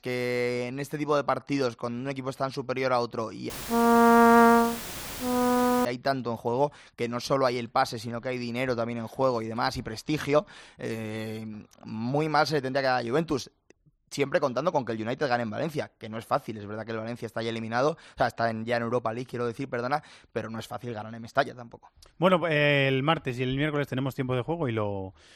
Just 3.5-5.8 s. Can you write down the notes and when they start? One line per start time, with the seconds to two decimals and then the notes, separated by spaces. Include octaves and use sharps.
3.71 A#3
5.22 B3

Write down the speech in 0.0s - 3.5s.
que en este tipo de partidos, cuando un equipo es tan superior a otro y